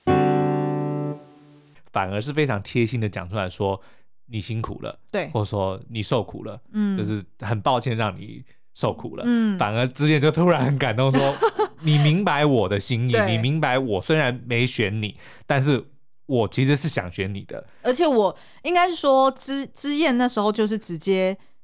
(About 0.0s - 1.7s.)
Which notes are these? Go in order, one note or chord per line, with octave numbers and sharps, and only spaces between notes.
D3 G3 C4 F#4